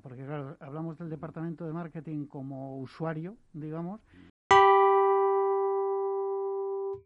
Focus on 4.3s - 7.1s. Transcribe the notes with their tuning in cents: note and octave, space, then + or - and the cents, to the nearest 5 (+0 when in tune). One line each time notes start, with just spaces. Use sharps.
G4 +0 B5 +0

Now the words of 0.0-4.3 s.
Porque, claro, hablamos del departamento de marketing como usuario, digamos,